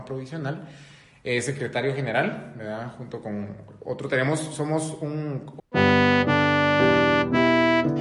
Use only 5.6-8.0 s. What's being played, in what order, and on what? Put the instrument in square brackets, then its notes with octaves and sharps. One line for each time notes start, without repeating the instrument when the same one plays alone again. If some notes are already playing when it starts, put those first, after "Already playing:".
[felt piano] G1 G2 G3 [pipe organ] B3
[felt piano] G2 D3 G3 B3 [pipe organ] D4
[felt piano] E2 B2 G3 B3 G4
[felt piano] B2 B3 G4 [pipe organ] E4
[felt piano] D3 B3 E4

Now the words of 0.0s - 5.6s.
provisional, es secretario general, ¿verdad? Junto con otro, tenemos, somos un,